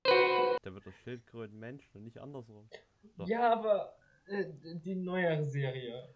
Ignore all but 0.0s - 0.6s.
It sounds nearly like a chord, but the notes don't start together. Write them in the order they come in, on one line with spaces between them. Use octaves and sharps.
C5 B4 F#4